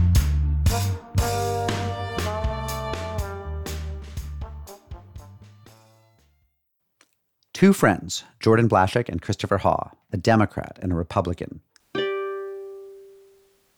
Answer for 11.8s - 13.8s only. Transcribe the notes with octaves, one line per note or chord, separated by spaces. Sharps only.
G4 D5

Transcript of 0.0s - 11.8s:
Two friends, Jordan Blashek and Christopher Haugh, a Democrat and a Republican,